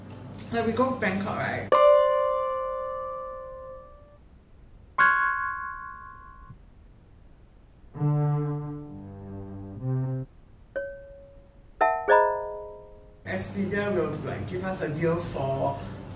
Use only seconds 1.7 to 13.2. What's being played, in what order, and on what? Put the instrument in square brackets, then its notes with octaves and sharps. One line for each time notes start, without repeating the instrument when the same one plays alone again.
[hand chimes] C5 C6 [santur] D5
[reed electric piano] C6 C#6 F6 F#6 G#6
[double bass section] D3
G2
C3
[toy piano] C#5
A#4 E5 F#5 A5
G#4 C5 D5 D#5 A#5 B5